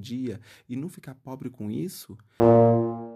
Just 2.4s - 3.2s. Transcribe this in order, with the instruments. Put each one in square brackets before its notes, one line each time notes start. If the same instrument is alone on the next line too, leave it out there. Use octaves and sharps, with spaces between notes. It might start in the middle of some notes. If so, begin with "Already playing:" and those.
Already playing: [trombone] A#2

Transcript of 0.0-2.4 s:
dia e não ficar pobre com isso,